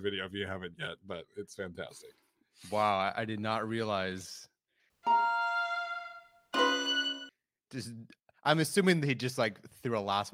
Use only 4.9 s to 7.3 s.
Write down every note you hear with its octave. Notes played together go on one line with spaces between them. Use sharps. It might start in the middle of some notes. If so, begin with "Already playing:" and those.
F5 A#5
C#4 F4 B4 D#5 B5 F#6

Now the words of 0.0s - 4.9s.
video if you haven't yet. But it's fantastic. Wow, I, I did not realize.